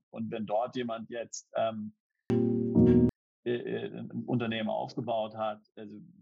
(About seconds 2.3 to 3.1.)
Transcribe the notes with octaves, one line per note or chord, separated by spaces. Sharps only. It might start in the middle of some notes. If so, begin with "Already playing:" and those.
Already playing: A#2 G3 C4
E2 B2 F#3 A#3 D#4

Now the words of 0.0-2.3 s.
Und wenn dort jemand jetzt ähm,